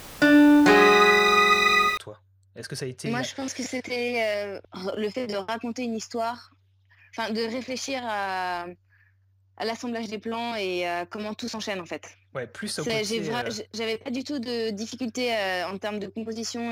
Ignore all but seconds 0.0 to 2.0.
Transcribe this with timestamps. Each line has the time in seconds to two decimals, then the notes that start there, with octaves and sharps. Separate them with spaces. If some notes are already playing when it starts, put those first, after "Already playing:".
0.22 D4
0.66 F#3 G#3 G#4 D#6 B6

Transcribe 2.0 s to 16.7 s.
toi? Est-ce que ça a été... Moi, je pense que c'était euh, le fait de raconter une histoire, enfin de réfléchir à, l'assemblage des plans et à comment tout s'enchaîne en fait. Ouais, plus au euh, J'avais pas du tout de difficulté euh, en termes de composition